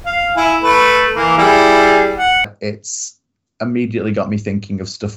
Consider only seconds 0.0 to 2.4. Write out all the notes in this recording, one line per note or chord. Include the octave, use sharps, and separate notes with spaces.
F5
E4 G#5
A3 B4
E3 A#3
G3 E4 G#4
F#5